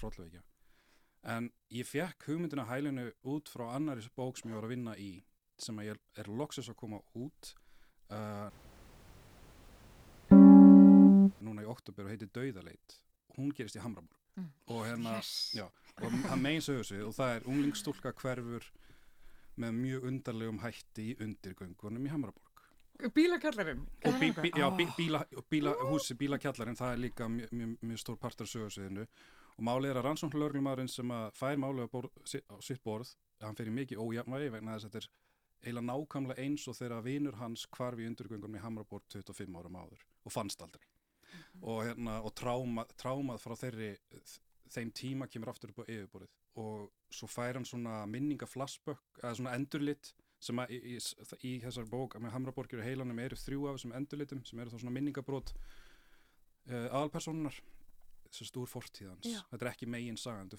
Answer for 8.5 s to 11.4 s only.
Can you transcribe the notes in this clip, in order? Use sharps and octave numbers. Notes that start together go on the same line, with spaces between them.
G3 C#4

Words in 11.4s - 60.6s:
núna í oktober og heitir Dauðaleit hún gerist í Hamraborg mm. og hérna, yes. já, og það megin sögur og það er unglingstúlka hverfur með mjög undarlegum hætti í undirgöngunum í Hamraborg Bílakjallarinn? Bí, bí, já, bí, bíla, bíla, húsi, bílakjallarinn, það er líka mjög mjö, mjö stór partur sögursviðinu og málið er að rannsóknlörglumadurinn sem að fær málið á sitt borð, hann fyrir mikið ójafnvægi vegna þess að þetta er eiginlega nákvæmlega eins og þegar vinur hans kvarfi í undurgöngunum í Hamraborg 25 árum áður og fannst aldrei. Mm -hmm. og, hérna, og tráma, trámað frá þeirri þeim tíma kemur aftur upp á yfirborðið. Og svo fær hann svona minningaflassbökk eða svona endurlitt sem að í, í, í þessar bók með Hamraborgir og heilanum eru þrjú af þessum endurlitum sem eru þá svona minningabrót uh, aðalpersonunar þessu stúr fortíðans Já. þetta er ekki megin sagandu